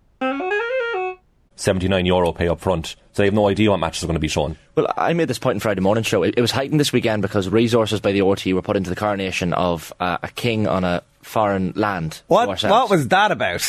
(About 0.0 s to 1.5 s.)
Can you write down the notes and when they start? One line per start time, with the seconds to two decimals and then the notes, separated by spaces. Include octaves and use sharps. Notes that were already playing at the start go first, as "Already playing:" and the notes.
0.22 C4
0.32 C#4
0.41 F#4
0.51 G#4
0.60 A#4
0.70 C5
0.80 A#4
0.95 F#4